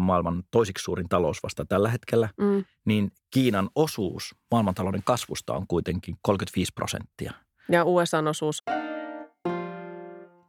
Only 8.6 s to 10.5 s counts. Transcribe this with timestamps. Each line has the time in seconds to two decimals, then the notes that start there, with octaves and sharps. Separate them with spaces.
8.67 A#3 D4 D#4 F5 F#5
9.45 F3 G3 F4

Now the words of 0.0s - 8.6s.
maailman toisiksi suurin talous vasta tällä hetkellä, mm. niin Kiinan osuus maailmantalouden kasvusta on kuitenkin 35 prosenttia. Ja USA-osuus